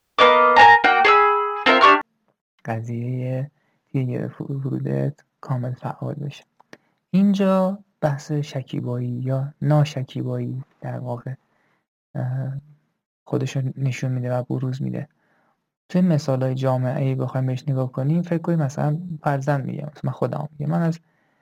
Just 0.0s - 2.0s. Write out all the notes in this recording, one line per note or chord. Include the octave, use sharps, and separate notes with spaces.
A#3 B3 D#5 D6
A#4 C#5 G#5 A#5
A#3 F#4 F#5 G5
G#4 B5 E6
C4 F4 A#4 E5
D4 G4 C#6 F6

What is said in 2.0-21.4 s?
قضیه دیگه ورودت کامل فعال بشه. اینجا بحث شکیبایی یا ناشکیبایی در واقع خودش نشون میده و بروز میده. توی مثال های جامعه ای بخوایم بهش نگاه کنیم فکر کنیم مثلا فرزن میگم مثلا خودم میگم من از